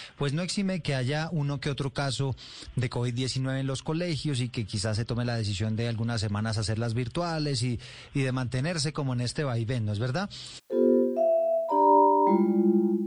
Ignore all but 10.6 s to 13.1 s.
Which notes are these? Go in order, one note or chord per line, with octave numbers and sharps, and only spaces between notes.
B3 F4 G4 A4 C5
E5 F5
D4 G4 D5 A#5 B5
G3 G#3 E4 F4